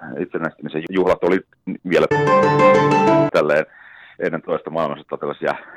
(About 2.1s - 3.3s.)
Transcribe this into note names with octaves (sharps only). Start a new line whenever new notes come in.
D3 A4
G3 C5
D3 A4
G3 C5
D3 A4
G3 A4
D3 E4